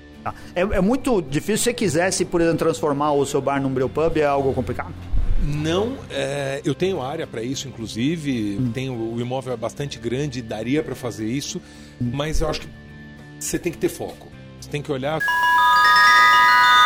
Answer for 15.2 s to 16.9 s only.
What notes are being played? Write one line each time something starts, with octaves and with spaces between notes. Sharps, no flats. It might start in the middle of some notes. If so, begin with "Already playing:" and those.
Already playing: G#6
B5
B5
D#6
D#6 G#6
A#6
B5
A#6
D#6 B6
D#6
B5
F#6
D#6